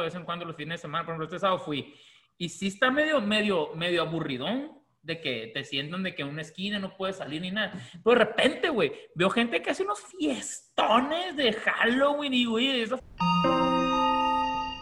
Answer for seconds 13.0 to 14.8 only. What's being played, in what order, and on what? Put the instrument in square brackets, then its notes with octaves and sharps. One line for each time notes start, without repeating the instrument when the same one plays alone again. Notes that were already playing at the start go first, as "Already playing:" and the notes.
[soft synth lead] F3 [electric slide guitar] A#5 [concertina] D#6
[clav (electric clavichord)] C4 [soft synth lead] E4
[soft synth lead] A5